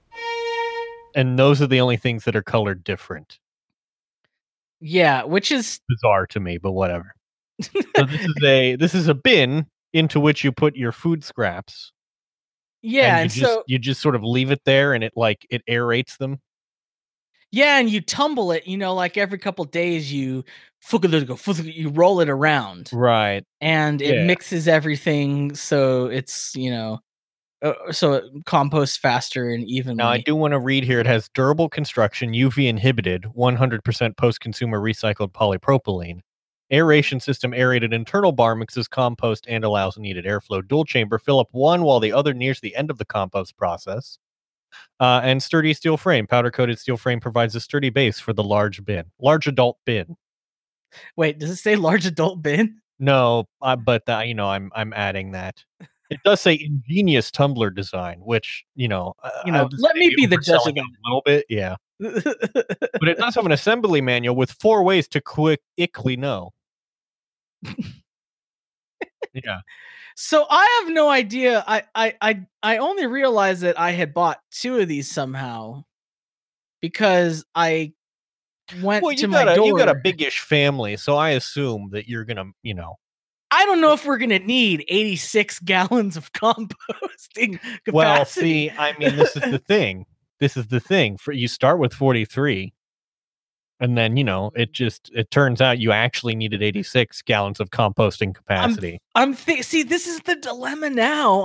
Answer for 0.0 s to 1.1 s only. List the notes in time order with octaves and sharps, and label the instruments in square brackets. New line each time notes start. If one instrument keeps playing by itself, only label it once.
[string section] A#4